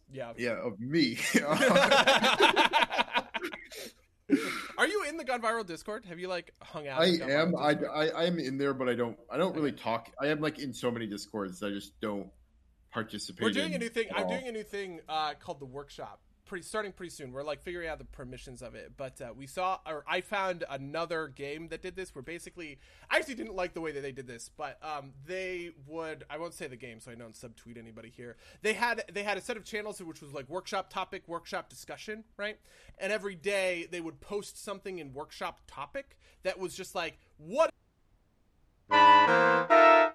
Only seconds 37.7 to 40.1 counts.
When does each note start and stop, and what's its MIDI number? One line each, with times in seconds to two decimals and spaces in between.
38.92 39.26 44
38.92 39.26 62
38.92 39.26 81
38.92 39.26 83
39.26 39.60 52
39.26 39.60 58
39.26 39.60 59
39.26 39.60 72
39.69 40.03 63
39.69 40.03 65
39.69 40.03 69
39.69 40.03 70
39.69 40.03 76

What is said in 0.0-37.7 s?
Yeah. yeah, of me. Are you in the Gone Viral Discord? Have you like hung out? I am. I, I I am in there, but I don't. I don't really talk. I am like in so many discords. I just don't participate. We're doing a new thing. I'm doing a new thing uh, called the workshop. Pretty starting pretty soon. We're like figuring out the permissions of it. But uh, we saw, or I found another game that did this. Where basically, I actually didn't like the way that they did this, but um, they would. I won't say the game, so I don't subtweet anybody here. They had they had a set of channels which was like workshop topic, workshop discussion, right? And every day they would post something in workshop topic that was just like what